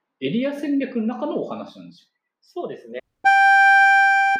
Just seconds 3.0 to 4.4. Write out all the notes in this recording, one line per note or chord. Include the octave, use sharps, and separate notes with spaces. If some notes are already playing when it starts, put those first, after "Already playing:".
G5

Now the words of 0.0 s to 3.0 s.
エリア戦略の中のお話なんですそうですね。